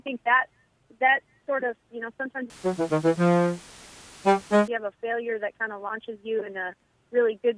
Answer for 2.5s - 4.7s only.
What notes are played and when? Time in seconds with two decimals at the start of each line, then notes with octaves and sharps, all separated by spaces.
2.65 F#3
2.79 E3
2.91 D#3
3.04 E3
3.19 F3
4.25 G3
4.52 G#3